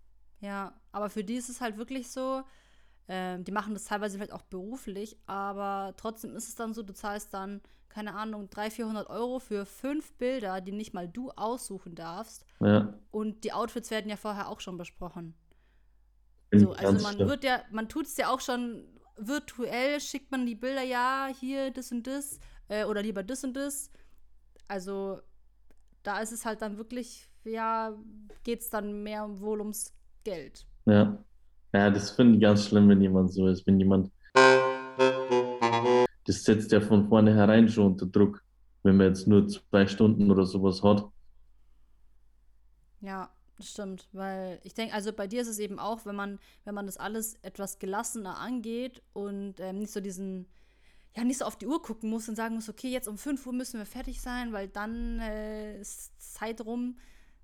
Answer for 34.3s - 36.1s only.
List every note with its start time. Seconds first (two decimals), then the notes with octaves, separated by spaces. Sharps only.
34.36 C3
34.99 C3
35.30 B2
35.62 A#2
35.72 A#2
35.83 B2